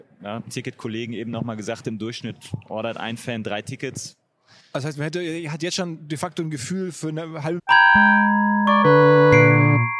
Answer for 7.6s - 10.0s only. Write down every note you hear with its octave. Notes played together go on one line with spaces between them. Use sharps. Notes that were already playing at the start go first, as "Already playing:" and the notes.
G5 A#5 B5 G#6
G#3
D5 C#6
D3 B4
A#2 C7 D7